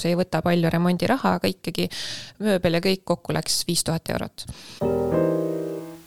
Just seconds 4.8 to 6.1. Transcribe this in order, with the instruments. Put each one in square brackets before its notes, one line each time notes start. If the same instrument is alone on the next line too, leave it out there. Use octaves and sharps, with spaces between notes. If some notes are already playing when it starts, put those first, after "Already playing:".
[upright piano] E1 [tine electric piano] G4 A#4 D5
[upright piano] E3 D#4 C5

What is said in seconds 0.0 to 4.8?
see ei võta palju remondiraha, aga ikkagi mööbel ja kõik kokku läks viis tuhat eurot.